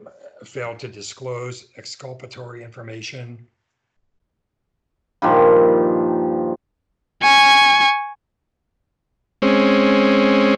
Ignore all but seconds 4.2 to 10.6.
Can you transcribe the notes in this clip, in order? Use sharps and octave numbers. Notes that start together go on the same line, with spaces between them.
G2 A#2 D#3 F3
G#5 C#6
G#3 C4 C#4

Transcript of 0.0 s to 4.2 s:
failed to disclose exculpatory information.